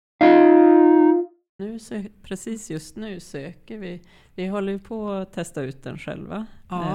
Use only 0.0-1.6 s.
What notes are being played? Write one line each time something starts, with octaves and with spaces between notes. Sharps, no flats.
D#4 F4 D#5 F5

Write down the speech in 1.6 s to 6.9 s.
Nu sö- precis just nu söker vi. Vi håller ju på att testa ut den själva Ja.